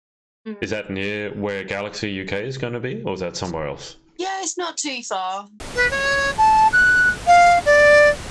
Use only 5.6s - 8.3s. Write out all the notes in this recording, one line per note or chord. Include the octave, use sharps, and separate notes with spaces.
B4
C#5
A5
F#6
F5
D5